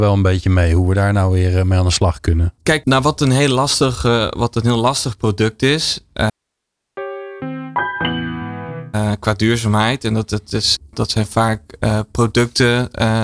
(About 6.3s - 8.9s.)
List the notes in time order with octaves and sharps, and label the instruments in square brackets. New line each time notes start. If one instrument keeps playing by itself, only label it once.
[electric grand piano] G4 C#5
[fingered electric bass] D#3 [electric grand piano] C4
[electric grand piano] G#5 [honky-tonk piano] B5 G6
[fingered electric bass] E2 A2 C#3 [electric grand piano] E3 B3 [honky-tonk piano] G6 F#7
[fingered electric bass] G#2
B2 D#3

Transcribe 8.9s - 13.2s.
qua duurzaamheid. En dat, dat, is, dat zijn vaak producten,